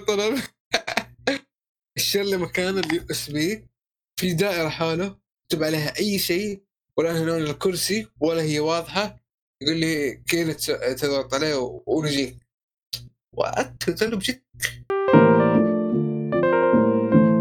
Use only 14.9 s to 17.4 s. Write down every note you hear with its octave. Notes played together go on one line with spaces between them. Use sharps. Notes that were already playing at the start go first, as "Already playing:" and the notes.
Already playing: G4
C5
A2 E3 A#3 E4 A#4
D5
F3 A3 D4
D3 A3 D4 F4
F3 C4 F4 D5
C5
A#4
C5
A2 G3 A#3 E4
A2 E3 A3 C5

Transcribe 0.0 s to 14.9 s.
طلب؟ الزر اللي مكان ال USB في دائرة حوله مكتوب عليها أي شيء ولا هي لون الكرسي ولا هي واضحة. يقول لي تس- تضغط عليه ونجيك what قلت له بجد؟